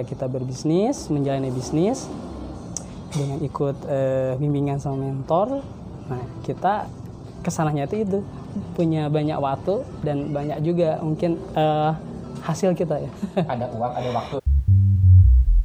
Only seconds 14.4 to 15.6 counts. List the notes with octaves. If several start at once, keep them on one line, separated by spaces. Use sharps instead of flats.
C#2
G2
F#2
B1
E1